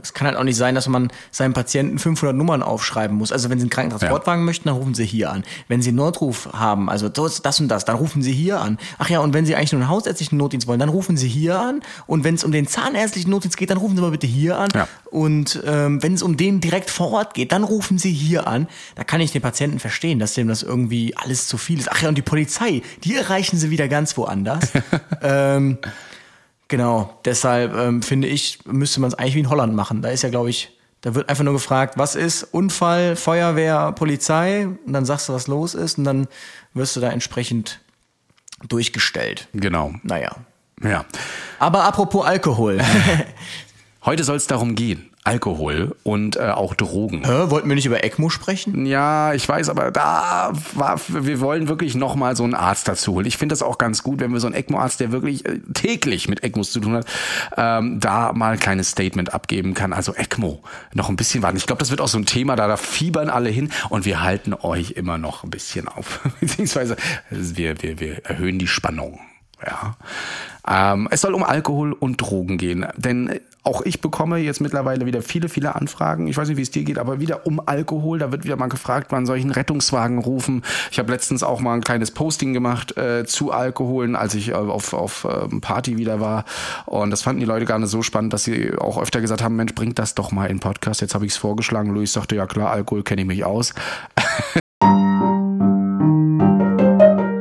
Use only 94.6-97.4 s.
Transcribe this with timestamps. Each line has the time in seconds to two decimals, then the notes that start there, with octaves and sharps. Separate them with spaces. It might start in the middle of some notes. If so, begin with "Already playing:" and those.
94.81 G2 A#5
95.21 G3
95.60 G2
96.00 D#3
96.39 G2 G4
96.60 A#4
96.79 G3 C5
97.00 D#5
97.18 A#4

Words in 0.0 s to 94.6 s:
Es kann halt auch nicht sein, dass man seinem Patienten 500 Nummern aufschreiben muss. Also wenn Sie einen Krankentransportwagen ja. möchten, dann rufen Sie hier an. Wenn Sie einen Notruf haben, also das, das und das, dann rufen Sie hier an. Ach ja, und wenn Sie eigentlich nur einen hausärztlichen Notdienst wollen, dann rufen Sie hier an. Und wenn es um den zahnärztlichen Notdienst geht, dann rufen Sie mal bitte hier an. Ja. Und ähm, wenn es um den direkt vor Ort geht, dann rufen Sie hier an. Da kann ich den Patienten verstehen, dass dem das irgendwie alles zu viel ist. Ach ja, und die Polizei, die erreichen Sie wieder ganz woanders. ähm, Genau, deshalb ähm, finde ich, müsste man es eigentlich wie in Holland machen. Da ist ja, glaube ich, da wird einfach nur gefragt, was ist Unfall, Feuerwehr, Polizei und dann sagst du, was los ist und dann wirst du da entsprechend durchgestellt. Genau. Naja. Ja. Aber apropos Alkohol. Heute soll es darum gehen. Alkohol und äh, auch Drogen. Hä, wollten wir nicht über ECMO sprechen? Ja, ich weiß, aber da war, wir wollen wirklich nochmal so einen Arzt dazu holen. Ich finde das auch ganz gut, wenn wir so einen ECMO-Arzt, der wirklich äh, täglich mit ECMOs zu tun hat, ähm, da mal ein kleines Statement abgeben kann. Also ECMO, noch ein bisschen warten. Ich glaube, das wird auch so ein Thema, da, da fiebern alle hin und wir halten euch immer noch ein bisschen auf. Beziehungsweise wir, wir, wir erhöhen die Spannung. Ja. Ähm, es soll um Alkohol und Drogen gehen, denn auch ich bekomme jetzt mittlerweile wieder viele, viele Anfragen. Ich weiß nicht, wie es dir geht, aber wieder um Alkohol. Da wird wieder mal gefragt, wann soll ich einen Rettungswagen rufen. Ich habe letztens auch mal ein kleines Posting gemacht äh, zu Alkoholen, als ich äh, auf, auf äh, Party wieder war. Und das fanden die Leute gar nicht so spannend, dass sie auch öfter gesagt haben, Mensch, bringt das doch mal in Podcast. Jetzt habe ich es vorgeschlagen. Luis sagte, ja klar, Alkohol kenne ich mich aus.